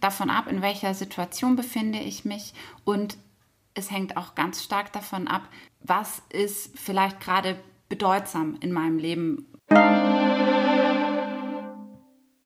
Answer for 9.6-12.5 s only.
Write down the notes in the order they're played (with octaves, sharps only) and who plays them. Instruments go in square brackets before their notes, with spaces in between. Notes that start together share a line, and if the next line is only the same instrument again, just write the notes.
[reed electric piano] G#3 [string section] C4 D4 C5 [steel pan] D#4 F5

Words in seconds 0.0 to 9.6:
davon ab, in welcher Situation befinde ich mich und es hängt auch ganz stark davon ab, was ist vielleicht gerade bedeutsam in meinem Leben,